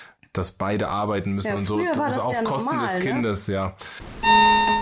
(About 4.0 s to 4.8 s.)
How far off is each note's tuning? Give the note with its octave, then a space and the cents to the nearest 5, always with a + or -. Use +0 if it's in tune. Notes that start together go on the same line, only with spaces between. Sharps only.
G#3 +25 A#5 -35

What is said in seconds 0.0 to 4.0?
dass beide arbeiten müssen Ja, und so das auf ja Kosten normal, des ne? Kindes, ja.